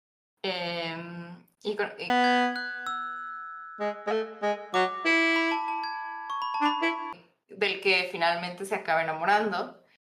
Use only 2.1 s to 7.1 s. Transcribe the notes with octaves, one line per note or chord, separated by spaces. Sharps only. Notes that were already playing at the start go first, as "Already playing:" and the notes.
Already playing: B3
G#6
F#6
E6
G#3
G#3
A3
G#3
F#3 D6
E4
B5
A5
A5
G#6
C#6
B5
A5
D4
B5
E4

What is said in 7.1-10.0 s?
del que finalmente se acaba enamorando.